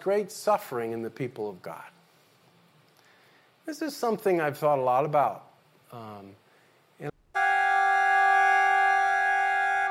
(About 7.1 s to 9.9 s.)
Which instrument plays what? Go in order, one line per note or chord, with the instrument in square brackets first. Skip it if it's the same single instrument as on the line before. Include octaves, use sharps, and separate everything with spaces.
[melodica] G4 F5 F#5 G#5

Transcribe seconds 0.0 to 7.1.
great suffering in the people of God. This is something I've thought a lot about. Um, and